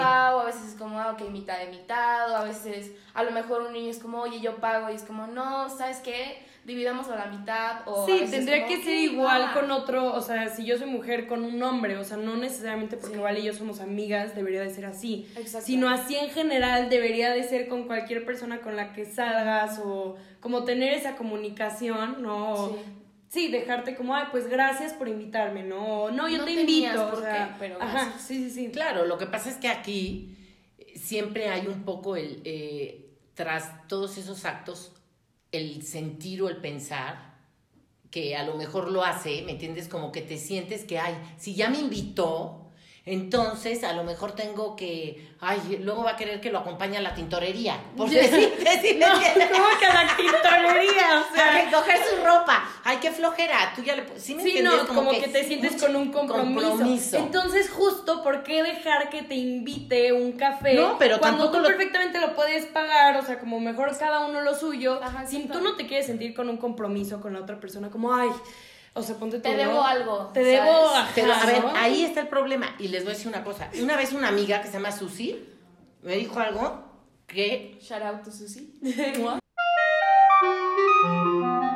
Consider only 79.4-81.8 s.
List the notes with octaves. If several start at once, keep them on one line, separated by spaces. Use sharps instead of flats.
F5
D#5
G5
D6
F#4
G4
D#6
F3
F4
B3
C4